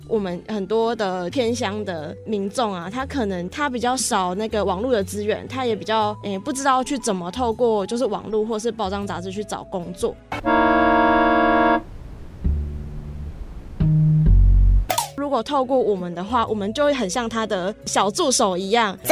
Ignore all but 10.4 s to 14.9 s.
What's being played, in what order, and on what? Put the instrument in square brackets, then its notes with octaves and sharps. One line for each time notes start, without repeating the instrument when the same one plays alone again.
[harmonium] A#3 D#4 E4 C#5 F5
[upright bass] D2
D#3
F#1